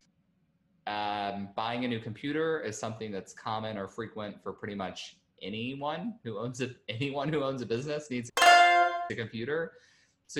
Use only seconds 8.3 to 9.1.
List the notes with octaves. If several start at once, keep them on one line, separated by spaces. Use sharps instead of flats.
F4 C5 F5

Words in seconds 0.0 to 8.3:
Um, buying a new computer is something that's common or frequent for pretty much anyone who owns a anyone who owns a business needs